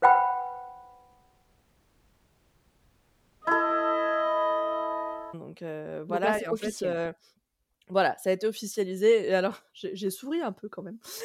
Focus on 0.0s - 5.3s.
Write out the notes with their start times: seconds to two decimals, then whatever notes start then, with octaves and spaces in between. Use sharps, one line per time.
0.02 B4 C5 F#5 G5 B5
3.47 E4 A4 D#5